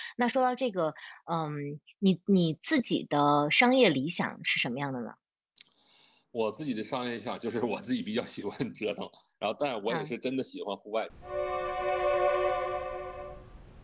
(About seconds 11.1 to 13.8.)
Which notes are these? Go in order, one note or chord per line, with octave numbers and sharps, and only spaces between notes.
F#4 C5 D5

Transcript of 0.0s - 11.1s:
那说到这个，嗯，你你自己的商业理想是什么样的呢？我自己的商业理想就是我自己比较喜欢折腾，然后，但我也是真的喜欢户外。